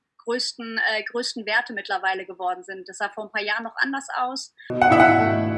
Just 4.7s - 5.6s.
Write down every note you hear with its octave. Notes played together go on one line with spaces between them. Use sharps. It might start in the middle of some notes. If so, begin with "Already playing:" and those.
Already playing: B2 D#4
F#5
E4 E5
F#5
A3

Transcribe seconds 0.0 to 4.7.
größten, äh, größten Werte mittlerweile geworden sind. Das sah vor ein paar Jahren noch anders aus,